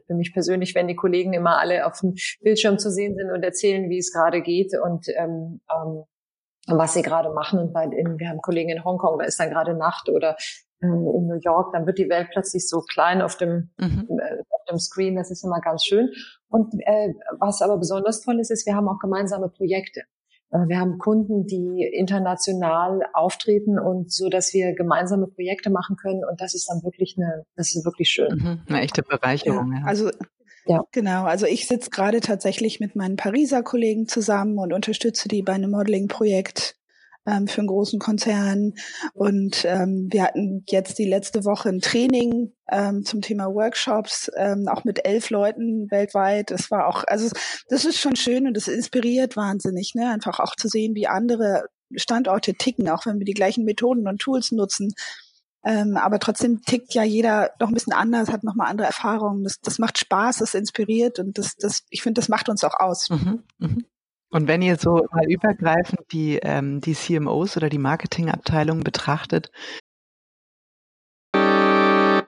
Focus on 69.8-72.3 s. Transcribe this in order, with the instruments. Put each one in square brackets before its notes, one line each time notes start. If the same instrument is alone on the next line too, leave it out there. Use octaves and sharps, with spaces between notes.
[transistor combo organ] G3 C#4 D#4 G4 A4 D5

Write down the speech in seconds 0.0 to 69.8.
Für mich persönlich, wenn die Kollegen immer alle auf dem Bildschirm zu sehen sind und erzählen, wie es gerade geht und ähm, ähm, was sie gerade machen. Und bei, in, wir haben Kollegen in Hongkong, da ist dann gerade Nacht oder äh, in New York, dann wird die Welt plötzlich so klein auf dem, mhm. Auf dem Screen. Das ist immer ganz schön. Und äh, was aber besonders toll ist, ist, wir haben auch gemeinsame Projekte. Äh, wir haben Kunden, die international auftreten und so, dass wir gemeinsame Projekte machen können. Und das ist dann wirklich eine, das ist wirklich schön. Mhm, eine echte Bereicherung. Ja. Ja. Also ja. Genau, also ich sitze gerade tatsächlich mit meinen Pariser Kollegen zusammen und unterstütze die bei einem Modeling-Projekt ähm, für einen großen Konzern. Und ähm, wir hatten jetzt die letzte Woche ein Training ähm, zum Thema Workshops, ähm, auch mit elf Leuten weltweit. Das war auch, also das ist schon schön und das inspiriert wahnsinnig, ne? Einfach auch zu sehen, wie andere Standorte ticken, auch wenn wir die gleichen Methoden und Tools nutzen. Ähm, aber trotzdem tickt ja jeder noch ein bisschen anders, hat nochmal andere Erfahrungen. Das, das macht Spaß, das inspiriert und das, das, ich finde, das macht uns auch aus. Mhm, mh. Und wenn ihr so mal übergreifend die, ähm, die CMOs oder die Marketingabteilung betrachtet,